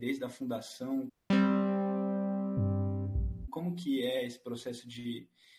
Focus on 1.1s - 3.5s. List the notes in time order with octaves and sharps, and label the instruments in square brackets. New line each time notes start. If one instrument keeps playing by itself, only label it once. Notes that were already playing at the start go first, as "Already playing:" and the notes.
[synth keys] G3 C4
[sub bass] G2
A#1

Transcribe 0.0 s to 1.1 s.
desde a fundação,